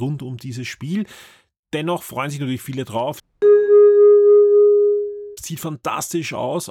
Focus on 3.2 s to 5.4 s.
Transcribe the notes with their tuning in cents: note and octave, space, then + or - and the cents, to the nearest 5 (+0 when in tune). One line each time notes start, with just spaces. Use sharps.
G#4 -15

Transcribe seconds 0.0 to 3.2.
rund um dieses Spiel. Dennoch freuen sich natürlich viele drauf.